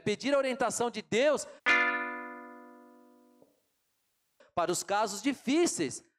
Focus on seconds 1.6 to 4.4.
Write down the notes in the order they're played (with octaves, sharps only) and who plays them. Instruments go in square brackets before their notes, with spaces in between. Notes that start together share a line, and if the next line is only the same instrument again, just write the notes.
[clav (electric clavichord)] B3 D4 F4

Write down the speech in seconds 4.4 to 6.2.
para os casos difíceis.